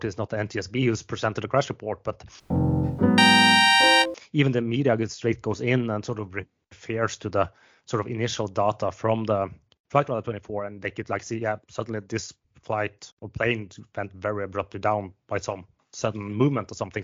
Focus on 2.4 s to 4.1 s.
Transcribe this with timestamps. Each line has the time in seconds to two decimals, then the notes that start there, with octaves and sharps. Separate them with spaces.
2.50 F1 D#3
2.99 G#2 F#3 B3
3.18 G5 A#5
3.80 E4 C5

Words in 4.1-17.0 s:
even the media gets straight goes in and sort of refers to the sort of initial data from the Flightradar24, and they could like see, yeah, suddenly this flight or plane went very abruptly down by some sudden movement or something.